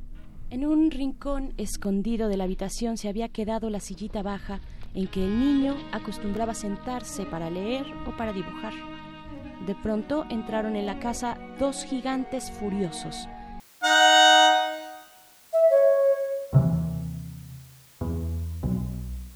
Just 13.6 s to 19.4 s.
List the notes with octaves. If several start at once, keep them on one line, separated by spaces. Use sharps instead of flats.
D#4 F#5
E5
C#5
D#2 C3 E3
E2
B1